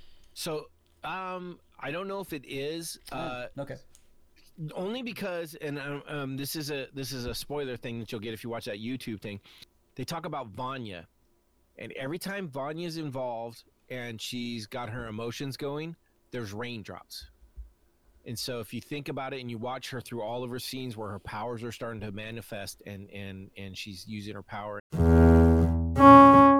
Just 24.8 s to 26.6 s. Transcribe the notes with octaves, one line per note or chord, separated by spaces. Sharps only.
E2
C#4